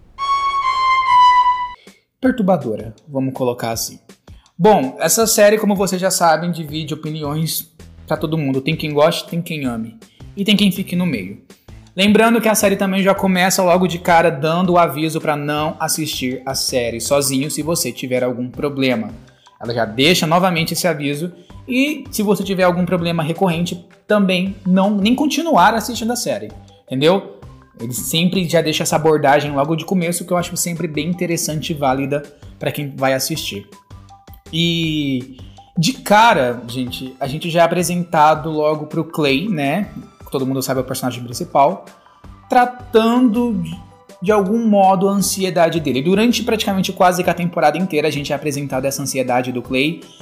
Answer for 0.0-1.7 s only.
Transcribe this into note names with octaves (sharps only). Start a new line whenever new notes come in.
C#6
C6
B5